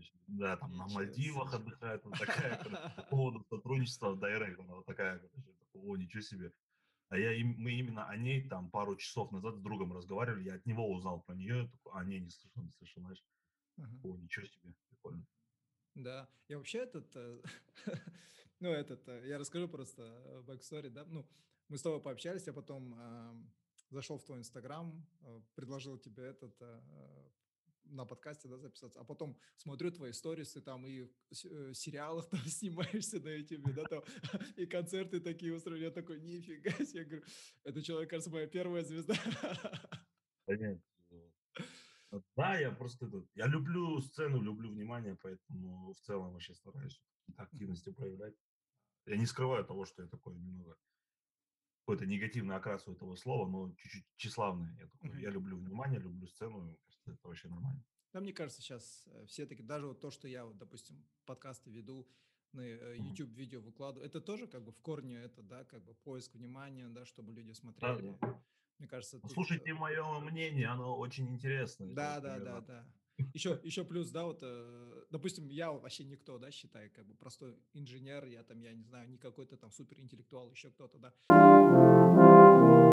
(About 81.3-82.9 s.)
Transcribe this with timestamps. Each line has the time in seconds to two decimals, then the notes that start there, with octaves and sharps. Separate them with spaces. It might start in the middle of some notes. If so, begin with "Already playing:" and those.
Already playing: E3 G3 D4 F4
81.67 C3 F3 A3 E4
82.12 E3 G3 C4 F4
82.57 C3 E3 A#3 F4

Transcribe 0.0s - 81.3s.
да, там на Мальдивах отдыхает, вот такая, по поводу сотрудничества в Директ, она вот такая, короче, о, ничего себе. А я, мы именно о ней там пару часов назад с другом разговаривали, я от него узнал про нее, такой, а, не, не слышал, не слышал, знаешь. О, ничего себе, прикольно. Да, я вообще этот, э, ну этот, э, я расскажу просто backstory, да, ну мы с тобой пообщались, я потом э, зашел в твой инстаграм, э, предложил тебе этот э, на подкасте да, записаться, а потом смотрю твои сторисы там и э, сериалах там снимаешься на YouTube, да, там, и концерты такие устроили, я такой, нифига себе, я говорю, это человек, кажется, моя первая звезда. Понятно. Да, я просто, я люблю сцену, люблю внимание, поэтому в целом вообще стараюсь активности проявлять. Я не скрываю того, что я такой немного какой-то негативный окрас у этого слова, но чуть-чуть тщеславное. Я, такой, mm-hmm. я люблю внимание, люблю сцену, кажется, это вообще нормально. Да, мне кажется, сейчас э, все-таки, даже вот то, что я, вот, допустим, подкасты веду, на э, YouTube видео выкладываю, это тоже как бы в корне это, да, как бы поиск внимания, да, чтобы люди смотрели. Да, да. Мне кажется, тут... слушайте мое мнение, оно очень интересное. Да, да, да, да. Еще, еще плюс, да, вот, э, допустим, я вообще никто, да, считаю, как бы простой инженер, я там, я не знаю, не какой-то там суперинтеллектуал, еще кто-то, да,